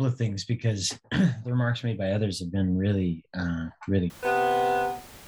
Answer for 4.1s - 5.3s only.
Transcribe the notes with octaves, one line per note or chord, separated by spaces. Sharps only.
C3 B3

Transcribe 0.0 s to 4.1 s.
of things because the remarks made by others have been really, uh, really